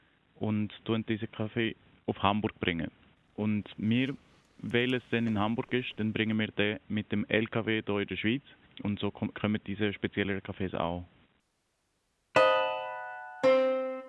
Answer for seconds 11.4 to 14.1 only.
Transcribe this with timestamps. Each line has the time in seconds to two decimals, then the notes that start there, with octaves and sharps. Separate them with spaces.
12.36 C5 D#5 F#5 A5 B5
13.43 C4 C5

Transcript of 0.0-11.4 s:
und tun diese Kaffee auf Hamburg bringen. Und wir, weil es dann in Hamburg ist, dann bringen wir den mit dem LKW hier in der Schweiz und so kom- kommen diese speziellen Kaffees auch,